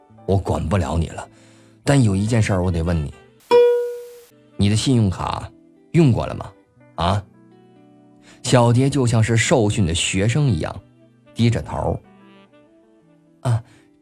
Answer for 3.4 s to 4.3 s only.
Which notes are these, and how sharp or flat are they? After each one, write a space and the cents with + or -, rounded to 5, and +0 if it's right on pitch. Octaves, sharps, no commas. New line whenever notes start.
B4 -40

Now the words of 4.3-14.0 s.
你的信用卡用过了吗？啊！小蝶就像是受训的学生一样，低着头。啊，